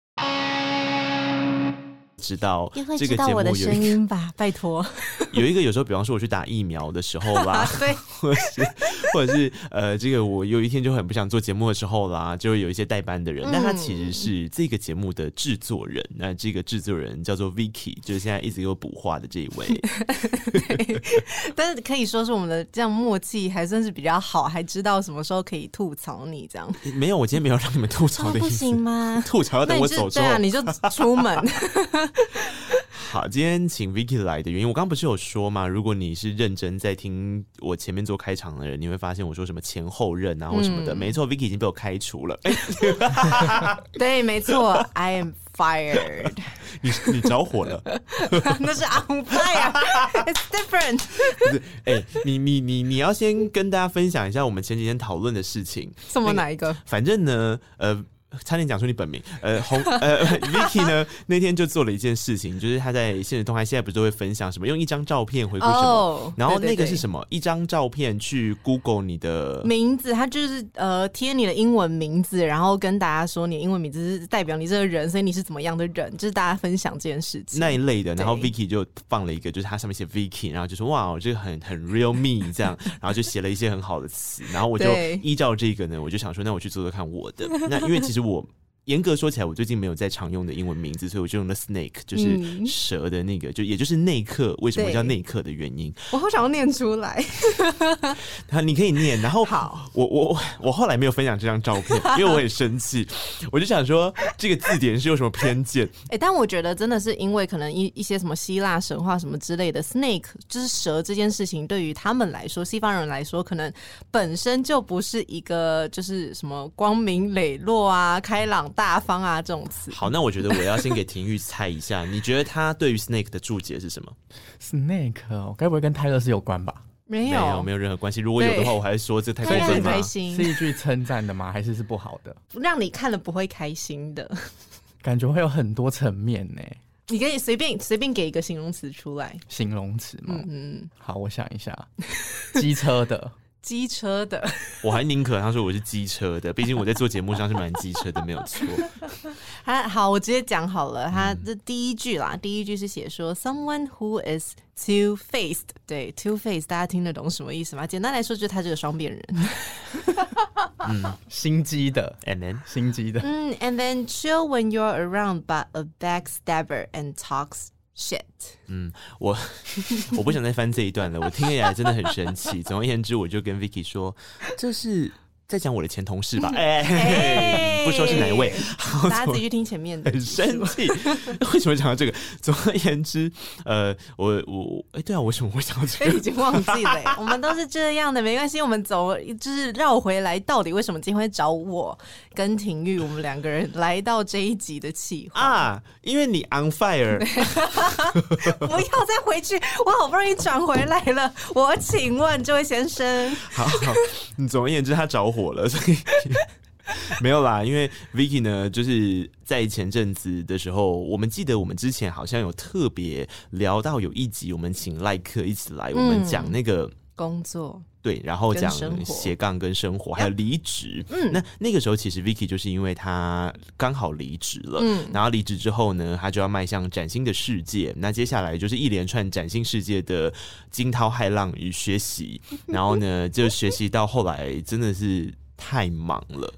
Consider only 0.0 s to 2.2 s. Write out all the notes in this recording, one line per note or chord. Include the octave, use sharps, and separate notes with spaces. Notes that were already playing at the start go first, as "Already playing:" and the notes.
C2 C#4